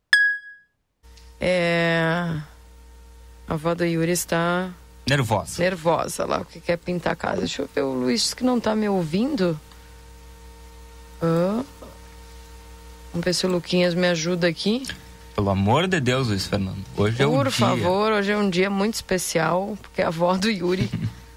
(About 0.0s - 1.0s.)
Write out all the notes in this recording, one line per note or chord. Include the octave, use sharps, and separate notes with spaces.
G#6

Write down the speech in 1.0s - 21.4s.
É... A avó do Yuri está Nervosa. Nervosa lá, que quer pintar a casa. Deixa eu ver o Luiz que não tá me ouvindo. Ah. Vamos ver se o Luquinhas me ajuda aqui. Pelo amor de Deus, Luiz Fernando. Hoje Por é um dia. Por favor, hoje é um dia muito especial, porque a avó do Yuri.